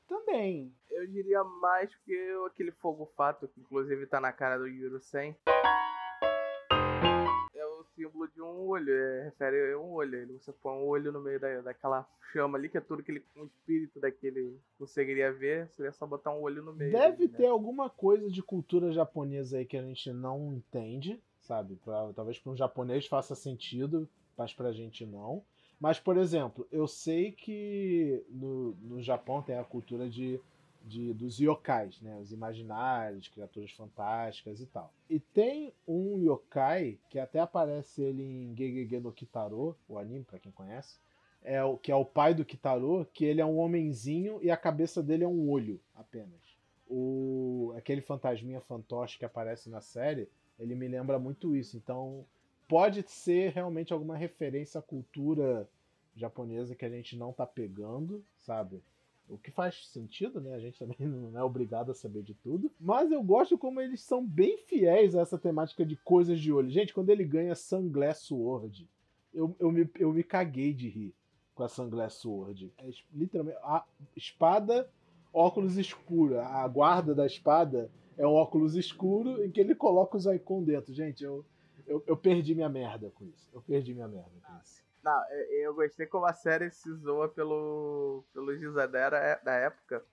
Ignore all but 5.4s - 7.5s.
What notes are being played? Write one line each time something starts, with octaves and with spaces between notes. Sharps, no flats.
B4 C#5 D#5 G5 C6
F#5 A#5 B5 C#6 G#6
C#5 E5
F1 C5 D#6 F7
F2 F3 C5 G#5 F7
B5 C#6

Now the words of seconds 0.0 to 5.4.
Também. Eu diria mais que aquele fogo fato, que inclusive tá na cara do Yuro Sen,